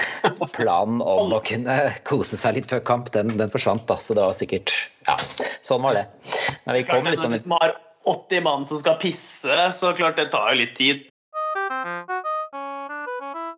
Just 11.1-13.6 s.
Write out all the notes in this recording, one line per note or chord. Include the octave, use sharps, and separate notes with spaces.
D#5
G4
C4
F3
F#4
D#5
C#4
D4
B4
C#4
E4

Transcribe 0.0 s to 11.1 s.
planen om å kunne kose seg litt før kamp, den, den, forsvant. da, Så det var sikkert Ja, sånn var det. Men vi kom liksom Hvis man har 80 mann som skal pisse, så klart det tar jo litt tid.